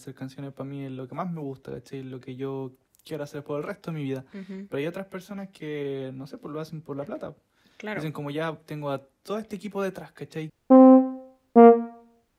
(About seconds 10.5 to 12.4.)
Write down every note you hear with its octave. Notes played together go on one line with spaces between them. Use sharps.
C4
A#3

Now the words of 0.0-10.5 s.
hacer canciones, para mí es lo que más me gusta, ¿cachai? Lo que yo quiero hacer por el resto de mi vida. Pero hay otras personas que, no sé, pues lo hacen por la plata. Claro. Dicen como ya tengo a todo este equipo detrás, ¿cachai?